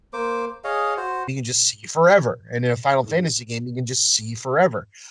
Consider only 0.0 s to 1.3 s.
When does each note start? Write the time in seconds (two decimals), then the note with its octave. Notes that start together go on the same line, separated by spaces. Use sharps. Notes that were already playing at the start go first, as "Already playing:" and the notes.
0.13 A#3 C5 D6
0.64 G#4 C#5 D#5 F5
0.97 F#4 C5